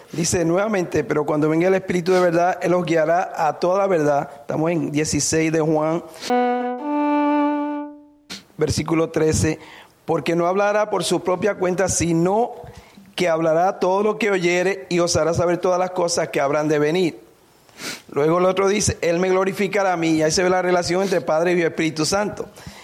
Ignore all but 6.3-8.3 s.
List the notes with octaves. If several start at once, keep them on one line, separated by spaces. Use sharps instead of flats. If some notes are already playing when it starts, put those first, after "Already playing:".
Already playing: B3
D4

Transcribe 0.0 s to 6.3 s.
Dice nuevamente, pero cuando venga el Espíritu de verdad, Él os guiará a toda la verdad. Estamos en 16 de Juan,